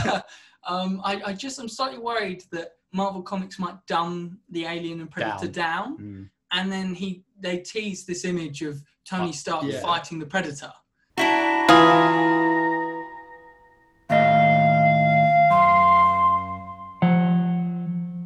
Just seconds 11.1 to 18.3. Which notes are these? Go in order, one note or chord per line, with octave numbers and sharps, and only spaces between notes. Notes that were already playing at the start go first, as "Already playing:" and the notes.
D4 E4 F#4 A#5
E3 F4 G#4
D#2 A2 D#5 F5
F#2 C6
F3 F#5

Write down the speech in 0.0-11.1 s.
um, I, I just I'm slightly worried that Marvel Comics might dumb the Alien and Predator down, Mm. and then he they tease this image of Tony Oh, Stark yeah. fighting the Predator,